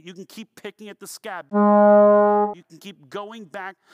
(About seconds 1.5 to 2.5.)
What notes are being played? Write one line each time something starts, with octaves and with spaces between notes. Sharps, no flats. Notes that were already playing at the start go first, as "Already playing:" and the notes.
G#3